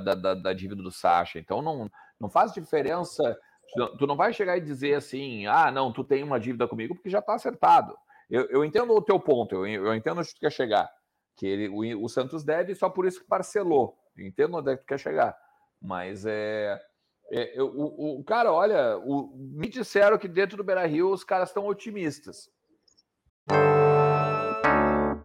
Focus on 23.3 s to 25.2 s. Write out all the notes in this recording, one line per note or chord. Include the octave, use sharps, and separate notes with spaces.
G2 D3 D#3 A3 A4 C5 C#5 E6
D2 D3 C#4 D#4